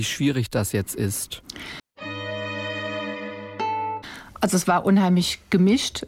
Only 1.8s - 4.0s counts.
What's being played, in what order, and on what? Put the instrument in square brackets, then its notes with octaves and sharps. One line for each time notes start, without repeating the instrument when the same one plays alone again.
[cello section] G#2 D4 B4 [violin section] D#5
[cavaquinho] A4